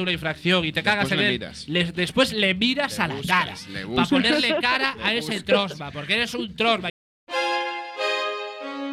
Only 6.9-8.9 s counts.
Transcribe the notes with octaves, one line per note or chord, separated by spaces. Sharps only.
F4 C5 F5 G#5
G#4 C5 D#5
C#4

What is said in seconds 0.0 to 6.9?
una infracción y te cagas en le él? miras. le- después le miras Le a la buscas, cara. le Para ponerle cara a Le ese trosma, porque eres un trosma.